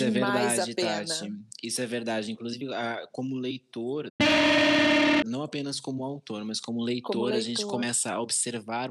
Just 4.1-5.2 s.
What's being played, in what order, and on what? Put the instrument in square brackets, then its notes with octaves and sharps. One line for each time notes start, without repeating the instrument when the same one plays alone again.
[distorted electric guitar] D4 D#4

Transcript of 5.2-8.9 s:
não apenas como autor, mas como leitor, como leitor. a gente começa a observar